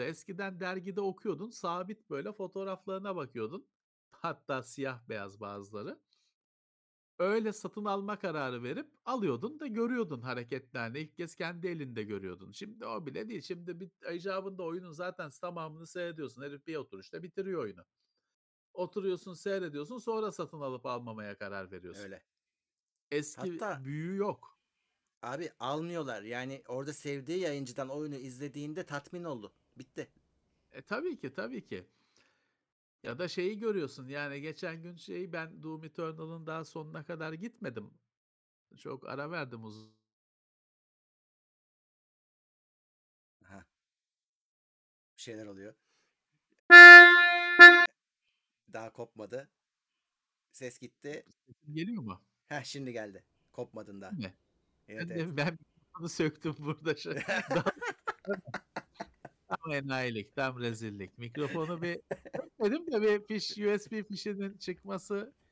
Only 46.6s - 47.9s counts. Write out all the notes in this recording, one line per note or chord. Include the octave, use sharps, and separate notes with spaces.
F4
F4